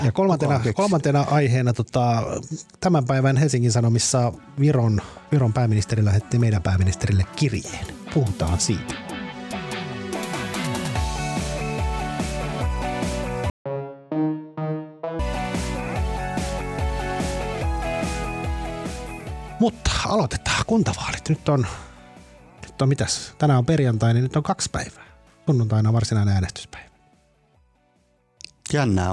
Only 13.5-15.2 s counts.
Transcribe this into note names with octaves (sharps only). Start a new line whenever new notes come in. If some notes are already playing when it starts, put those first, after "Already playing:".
C#3
D#3
D#3
E3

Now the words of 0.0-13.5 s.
Ja kolmantena, kolmantena aiheena tota, tämän päivän Helsingin Sanomissa Viron, Viron pääministeri lähetti meidän pääministerille kirjeen. Puhutaan siitä.